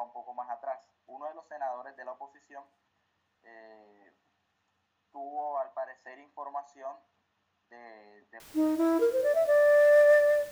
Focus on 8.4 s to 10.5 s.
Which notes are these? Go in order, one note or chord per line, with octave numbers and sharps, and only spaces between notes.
D#4
E4
A#4
C5
D5
E5
D5